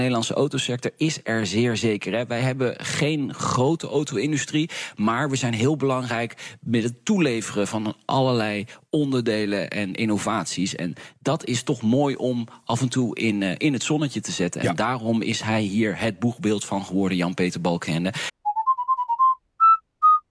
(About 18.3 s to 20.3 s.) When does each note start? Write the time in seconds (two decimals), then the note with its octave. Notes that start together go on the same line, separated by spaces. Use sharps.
18.45 G#5
18.55 A5
18.66 C6
18.77 B5
18.87 C6
18.97 B5
19.08 A#5
19.18 C6
19.60 E6
20.02 D#6